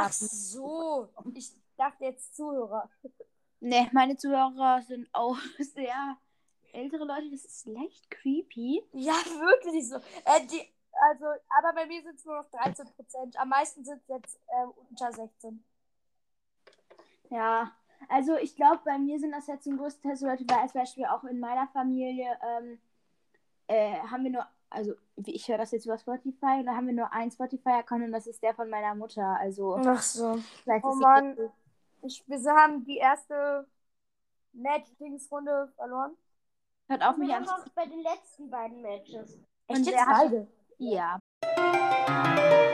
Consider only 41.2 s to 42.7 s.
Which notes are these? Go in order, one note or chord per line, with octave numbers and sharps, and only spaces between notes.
E5
F4
G5
C5
C#3
E3
D5
A#4